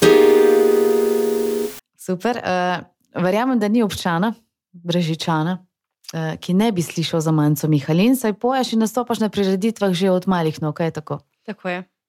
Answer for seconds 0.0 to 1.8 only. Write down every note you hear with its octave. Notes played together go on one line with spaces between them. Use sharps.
A#3 B3 D#4 F4 G4 G#4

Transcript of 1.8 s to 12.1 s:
Super. Uh, verjamem, da ni občana, brežičana, uh, ki ne bi slišal za Manco Mihelin, saj poješ in nastopaš na prireditvah že od malih nog, je tako. Tako je.